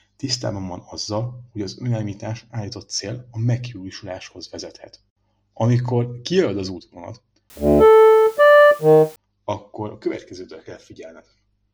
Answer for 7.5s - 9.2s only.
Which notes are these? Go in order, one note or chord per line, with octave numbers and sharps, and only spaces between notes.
D2
A4
D5
D#3